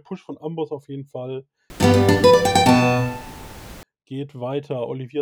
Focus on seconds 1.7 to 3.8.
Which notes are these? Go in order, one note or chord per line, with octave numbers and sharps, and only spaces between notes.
G2 G3 B3 D4
B3
D4
B4
D5
G5
G5
B2 B3 A5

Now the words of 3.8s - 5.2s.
geht weiter. Olivier,